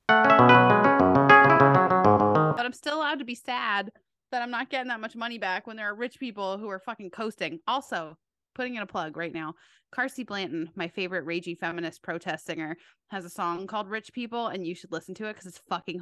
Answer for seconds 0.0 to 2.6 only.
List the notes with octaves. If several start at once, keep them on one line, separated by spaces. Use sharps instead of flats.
A3 F#5
C#4
E5
B2
B4
F#3
G#3
C#4
F#2
C#3
C#4 G#4
C#3
E4
C#3
F#3
F#3
G#2
G#2
D#3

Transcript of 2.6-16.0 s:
But I'm still allowed to be sad that I'm not getting that much money back when there are rich people who are fucking coasting. Also, putting in a plug right now. Carsie Blanton, my favorite ragey feminist protest singer, has a song called Rich People, and you should listen to it because it's fucking